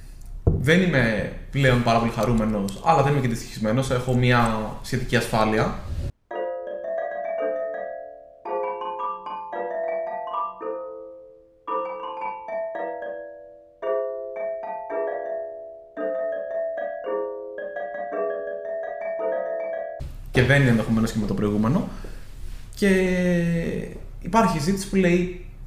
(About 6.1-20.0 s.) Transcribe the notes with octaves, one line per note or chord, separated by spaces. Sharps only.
F4 A4 C5 D5 F5
D5
E5
D5 F5
D5 F5
E5 G#5
D4 A4 C5 E5 G#5
E5
D5 F5
F4 G#4 C5 F5 A5
G#5 B5
A5 C6
B5 D6
A5 C6
F4 B4 D5 F5
E5
F5
E5 G#5
F5 A5
C6
B5 D6
E4 A4 C5
E4 A4 C5 B5 D6
G#5 B5
B5
A5 C6
A5
G#5 B5
E5 G#5
E4 B4 D5 F5
D5
F4 G#4 C5 E5
E5 G#5
F5 A5
D4 F4 G#4 B4 E5 G#5
D5 F5
E5
D4 A4 C5 E5
E5
D5
E5
D5 F5
E4 G#4 C5
D5
D5 F5
D5 F5
D4 G#4 B4 E5
D5
D5
E5
D5 F5
E5 G#5
E4 A4 C5 E5 G#5
D5 F5
E5
E5 G#5
D5 F5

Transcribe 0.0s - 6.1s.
δεν είμαι πλέον πάρα πολύ χαρούμενος, αλλά δεν είμαι και δυστυχισμένος, έχω μια σχετική ασφάλεια